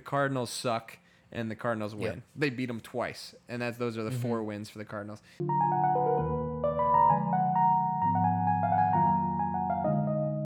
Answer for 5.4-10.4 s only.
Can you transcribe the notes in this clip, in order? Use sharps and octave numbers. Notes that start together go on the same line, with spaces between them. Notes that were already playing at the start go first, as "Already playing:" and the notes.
Already playing: D3 F#3 D4 F4
A#5
G#5
F#5
F#5
B4
A#4
D#2 D#3 A#3 B4
D5
B5
A#5
D3 F3 G#3 G#5
F#5
A#5
G#2 F3 B3 A#5
F#5
G#5
G#5
F5
F#5
G#5
F2 D#3 F#3 A#3 F4 A#5
G#5
F#5
F5
D3 G#3 D#4 D#5
D#5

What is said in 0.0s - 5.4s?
Cardinals suck, and the Cardinals win. Yep. Mm-hmm. They beat them twice, and that's those are the four wins for the Cardinals.